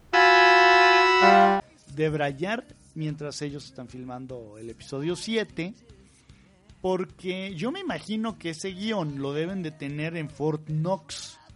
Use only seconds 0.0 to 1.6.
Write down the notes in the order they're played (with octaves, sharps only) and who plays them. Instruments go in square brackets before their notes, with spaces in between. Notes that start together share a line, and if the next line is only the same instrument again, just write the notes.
[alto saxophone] F4 [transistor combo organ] F#4 B5 E6 [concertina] G#5
[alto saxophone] G3 [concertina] F4 F#5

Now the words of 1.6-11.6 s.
debrayar mientras ellos están filmando el episodio 7 porque yo me imagino que ese guion lo deben de tener en Fort Knox.